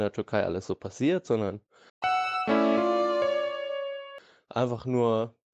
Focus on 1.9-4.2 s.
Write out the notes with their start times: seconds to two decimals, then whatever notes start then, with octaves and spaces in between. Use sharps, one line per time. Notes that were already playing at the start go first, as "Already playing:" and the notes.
2.04 F#5 E6
2.47 A3 C#4 E4 D5
2.77 F4
3.22 C#5